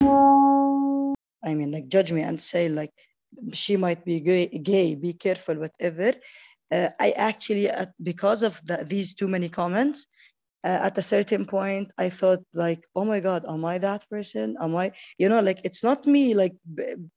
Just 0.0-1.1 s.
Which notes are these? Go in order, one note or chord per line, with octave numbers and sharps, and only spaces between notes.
C#4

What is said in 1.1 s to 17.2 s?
I mean, like judge me and say like she might be gay, gay be careful, whatever. Uh, I actually, uh, because of the, these too many comments, uh, at a certain point, I thought like, oh my God, am I that person? Am I, you know, like it's not me like b-